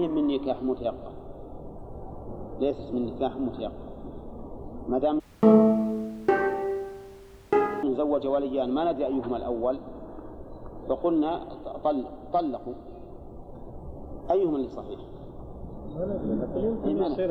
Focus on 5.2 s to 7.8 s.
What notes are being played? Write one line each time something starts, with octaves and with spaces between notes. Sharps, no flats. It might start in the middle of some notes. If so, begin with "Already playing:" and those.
A3
G4
G#4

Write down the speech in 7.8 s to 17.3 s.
إنه زوج وليان ما ندري أيهما الأول. فقلنا طل طلقوا. أيهما اللي صحيح؟ ما ندري. لكن يمكن